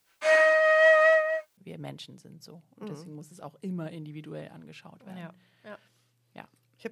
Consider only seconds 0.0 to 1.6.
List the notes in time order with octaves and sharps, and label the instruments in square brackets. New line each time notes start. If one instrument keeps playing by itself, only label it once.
[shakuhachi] D#5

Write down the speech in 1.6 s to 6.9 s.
wir Menschen sind so. Und mhm. deswegen muss es auch immer individuell angeschaut werden. Ja. ja. ja. Ich habe